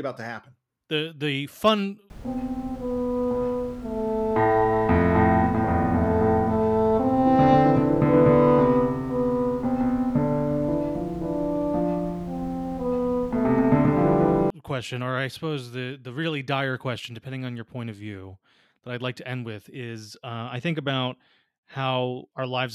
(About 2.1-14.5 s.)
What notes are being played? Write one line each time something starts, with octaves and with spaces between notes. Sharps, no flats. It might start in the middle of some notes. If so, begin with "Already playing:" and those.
B2 C4
B3
B2
A3
A2
F2
A2
B2
A2
E2
F2
E2
F2 A3
A2
A2 A3
B2 C4
C3
E3
D3
D3
E3
D3
E3
D3 B3
E3
D3
C3
B3
B2 C4
B2
D3 D4
E3
F3
E3 D4
F3
C4
B3
B2 A3
C3
C3
D3
D3 G3
F3
E3
E3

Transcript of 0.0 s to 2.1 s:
about to happen. The the fun